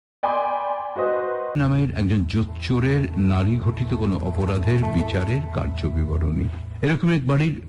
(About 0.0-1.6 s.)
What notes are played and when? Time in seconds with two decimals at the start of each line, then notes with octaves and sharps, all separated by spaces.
0.23 D5 G5 G#5 B5 C6 D6
0.96 F#4 B4 C5 D#5